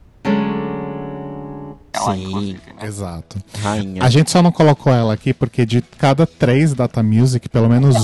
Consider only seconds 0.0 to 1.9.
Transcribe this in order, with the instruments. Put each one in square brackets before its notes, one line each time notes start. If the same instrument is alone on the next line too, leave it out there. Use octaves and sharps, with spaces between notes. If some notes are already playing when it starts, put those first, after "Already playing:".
[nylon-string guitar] D3 F#3 G#3 A3 C#4 D4